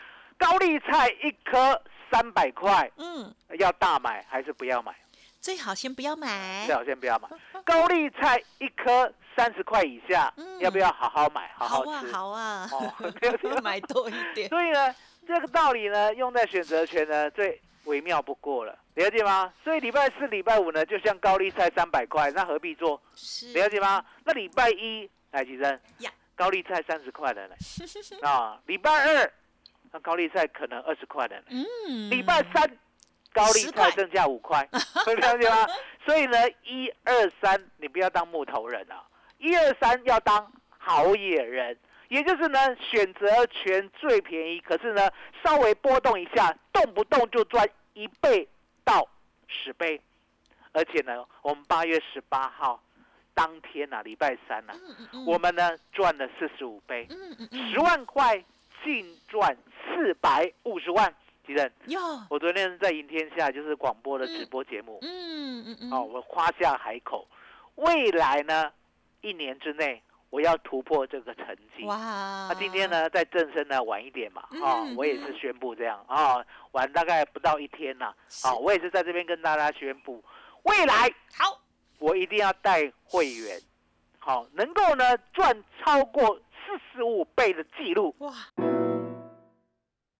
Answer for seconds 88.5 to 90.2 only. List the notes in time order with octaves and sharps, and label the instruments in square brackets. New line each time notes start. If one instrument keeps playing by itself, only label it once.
[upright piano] A#2 F#3 B3 E4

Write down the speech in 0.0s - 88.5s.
高丽菜一颗三百块，嗯，要大买还是不要买？最好先不要买。最，好先不要买。高丽菜一颗三十块以下，嗯。要不要好好买，好好啊吃？好啊，哦买多一点，所以呢，这个道理呢，用在选择权呢，最微妙不过了，了解吗？所以礼拜四、礼拜五呢，就像高丽菜三百块，那何必做？是。了解吗？那礼拜一，来，吉生呀，高丽菜三十块的呢，啊，礼拜二，那高丽菜可能二十块的呢，嗯，礼拜三，高丽10块。菜增加五块， 了解吗？所以呢，一二三，你不要当木头人啊，一二三要当好野人，也就是呢，选择权最便宜，可是呢，稍微波动一下，动不动就赚一倍到十倍，而且呢，我们八月十八号当天啊，礼拜三啊，嗯嗯嗯。我们呢赚了四十五倍，十万块净赚四百五十万，我昨天在赢天下就是广播的直播节目，嗯嗯嗯，哦，我夸下海口，未来呢一年之内我要突破这个成绩。哇，那今天？呢在正身呢晚一点嘛，哦嗯，我也是宣布这样。啊、哦，晚大概不到一天呐，是。啊、我也是在这边跟大家宣布，未来好，我一定要带会员，好、能够呢赚超过四十五倍的记录。哇，